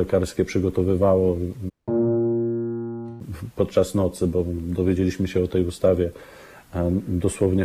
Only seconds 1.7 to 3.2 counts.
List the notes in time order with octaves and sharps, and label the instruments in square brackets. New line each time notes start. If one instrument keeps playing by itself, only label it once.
[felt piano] A#2